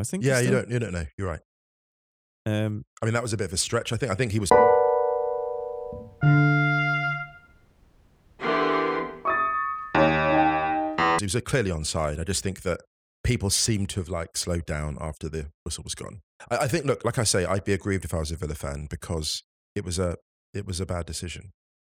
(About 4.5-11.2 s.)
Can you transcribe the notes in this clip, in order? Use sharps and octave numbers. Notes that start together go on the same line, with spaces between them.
A#4 B4 D5 F#5 A5 B5
D3 F5
D3 E3 B3 G4 A#4 C6
C#6 D#6 A6
D#2 D#4 C#5
D#4 G5
E2